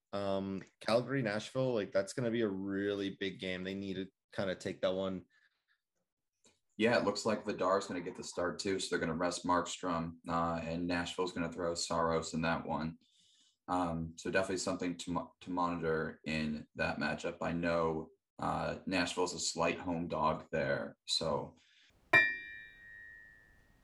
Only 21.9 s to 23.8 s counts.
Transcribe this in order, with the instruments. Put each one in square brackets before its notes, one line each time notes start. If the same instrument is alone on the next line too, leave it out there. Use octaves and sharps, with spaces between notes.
[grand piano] A6 A#6 D7